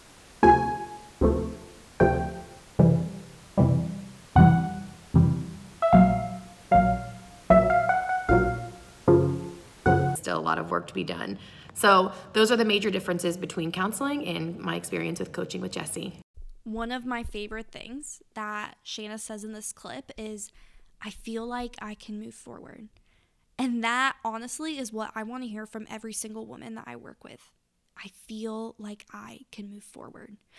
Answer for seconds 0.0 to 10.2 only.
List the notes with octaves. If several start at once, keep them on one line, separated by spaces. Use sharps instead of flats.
D2 C3 F3 A3 G#5
D2 C3 F3 A3
D2 C3 F3 A3 G5
F2 C3 E3 G3
F2 C3 E3 G3
F2 C3 E3 G3 F#5
F2 C3 E3 G3
E5
A#1 A#2 F#3 F5
A#1 A#2 F#3 F5
A#1 A#2 F#3 E5
F5
F#5
F#5
A#1 A#2 F#3 F5
F#2 C#3 F3
F#2 C#3 F3 F#5